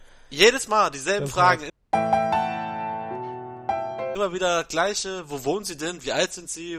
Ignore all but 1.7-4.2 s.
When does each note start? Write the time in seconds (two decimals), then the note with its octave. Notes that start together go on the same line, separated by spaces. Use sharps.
1.93 A2 E3 E5 G5
2.13 E5 G5
2.32 F#5 A5
3.11 B2
3.69 E5 G5
3.98 C5 E5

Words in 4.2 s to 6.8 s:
immer wieder gleiche. Wo wohnen Sie denn? Wie alt sind Sie?